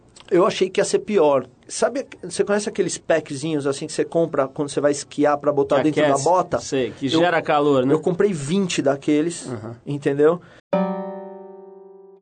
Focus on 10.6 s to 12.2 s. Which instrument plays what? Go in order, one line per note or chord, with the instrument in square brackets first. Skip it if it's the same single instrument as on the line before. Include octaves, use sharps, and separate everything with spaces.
[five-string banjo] F#3 G3 D5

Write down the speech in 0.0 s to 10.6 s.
Eu achei que ia ser pior. Sabe, você conhece aqueles packzinhos assim que você compra quando você vai esquiar para botar Que dentro aquece, da bota? Sei, que Eu- gera calor, né? Eu comprei 20 daqueles, Uhum. entendeu?